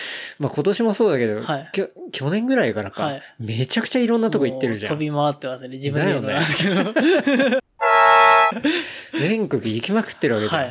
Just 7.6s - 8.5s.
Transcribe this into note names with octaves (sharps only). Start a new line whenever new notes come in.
A#4 C#5 E5 G#5 A5